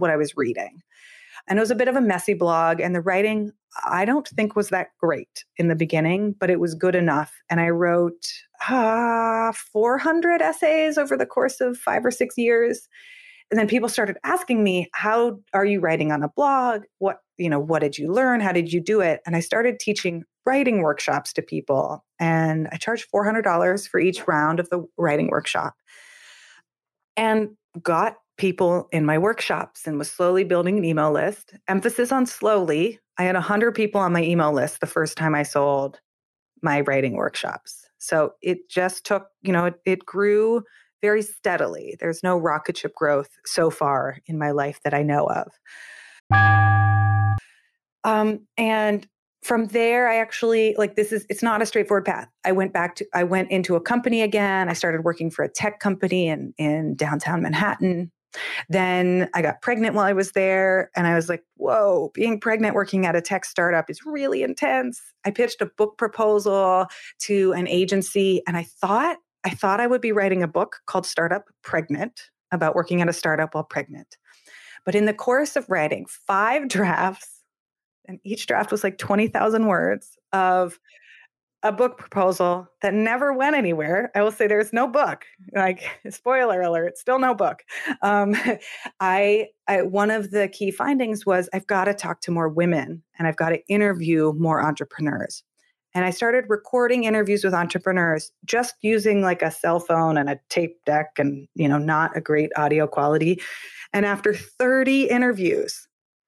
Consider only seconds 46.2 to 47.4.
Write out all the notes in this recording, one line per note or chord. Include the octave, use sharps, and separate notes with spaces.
G#2 G5 D6 G#6